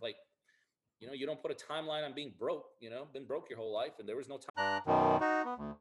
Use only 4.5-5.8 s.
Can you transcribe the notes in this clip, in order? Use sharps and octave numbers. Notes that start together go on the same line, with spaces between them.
G2 D4 A#5 F#6
F#2 B2 D#3
D#4 F#4
B3
D2